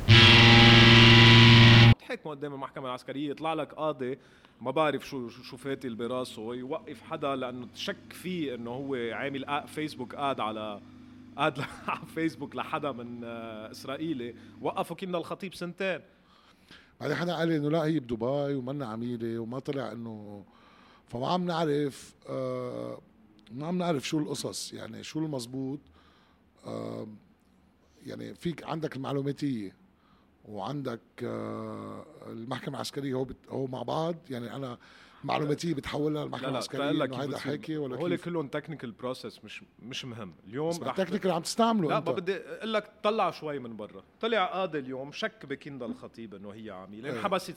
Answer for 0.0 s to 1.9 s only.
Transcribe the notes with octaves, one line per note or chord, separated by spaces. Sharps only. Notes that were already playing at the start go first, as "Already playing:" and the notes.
A#2 E4